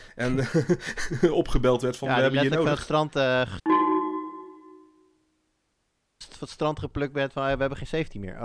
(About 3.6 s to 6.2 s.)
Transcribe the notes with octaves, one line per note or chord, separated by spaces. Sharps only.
D#4 F#4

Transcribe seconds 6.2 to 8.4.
strand, van het strand geplukt bent van we hebben geen safety meer. Oh.